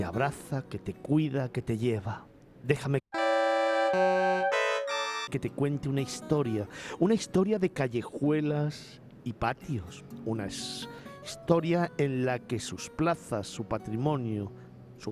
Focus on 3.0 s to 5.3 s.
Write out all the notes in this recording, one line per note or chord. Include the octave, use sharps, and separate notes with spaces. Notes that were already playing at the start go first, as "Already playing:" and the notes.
E4 C#5 D5 G5
F#3
A4 B4 C5 D#5 E5
A#3 D#4 A4 A5 D6 A#6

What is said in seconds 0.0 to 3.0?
abraza, que te cuida, que te lleva. Déjame